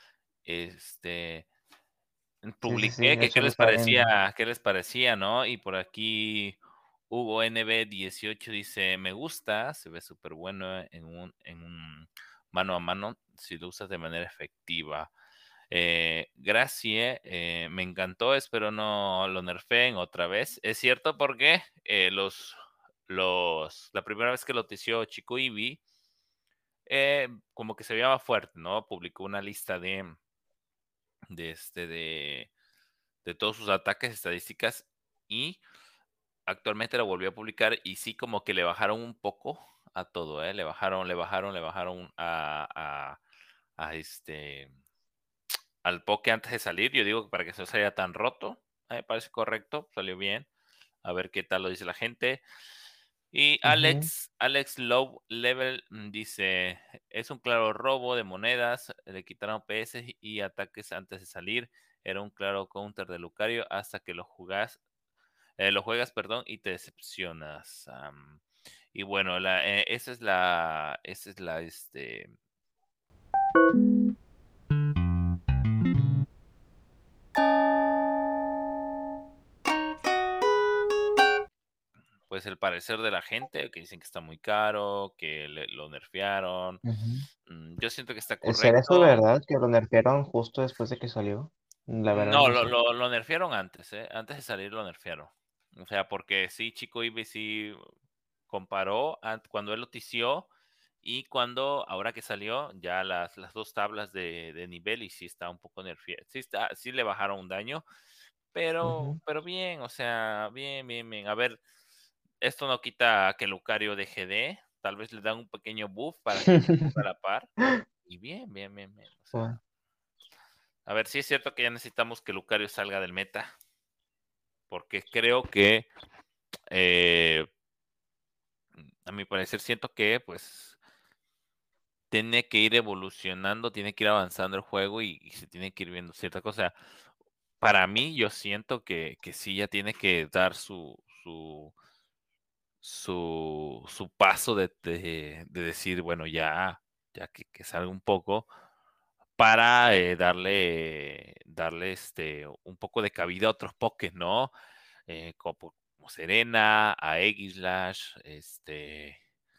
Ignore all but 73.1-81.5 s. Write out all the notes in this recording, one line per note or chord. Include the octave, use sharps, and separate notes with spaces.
G5
E4 B4 C5 C#6 F#6
G#3 B3
D3
F2
C2
A2
F3 C4
G2 A#2 C#3
C#4 D#5 G#5 A5 A6
D#4 F#4 C#5
F#4 D#5
G#4 B4
C#5
C#5 F#5 G5